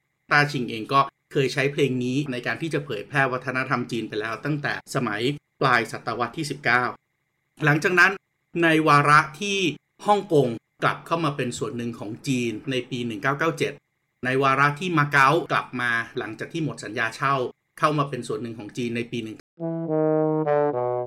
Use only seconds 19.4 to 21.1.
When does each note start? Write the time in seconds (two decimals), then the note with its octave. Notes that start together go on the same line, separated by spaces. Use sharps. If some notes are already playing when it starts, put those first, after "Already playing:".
19.59 E3
19.87 D#3
20.44 D3
20.72 B2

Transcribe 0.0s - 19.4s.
ต้าชิงเองก็เคยใช้เพลงนี้ในการที่จะเผยแพร่วัฒนธรรมจีนไปแล้ว ตั้งแต่สมัยปลายศตวรรษที่ 19 หลังจากนั้น ในวาระที่ฮ่องกงกลับเข้ามาเป็นส่วนหนึ่งของจีนในปี 1997 ในวาระที่มาเก๊ากลับมาหลังจากที่หมดสัญญาเช่า เข้ามาเป็นส่วนหนึ่งของจีนในปี